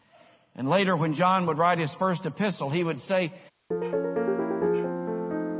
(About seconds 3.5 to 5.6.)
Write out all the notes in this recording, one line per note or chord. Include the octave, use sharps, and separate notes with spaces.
F3 A4
A#4
C#4 A4
A#4
A#3 A4
G4
E4 G4
G4
F3 G#4
C4
A3
D#4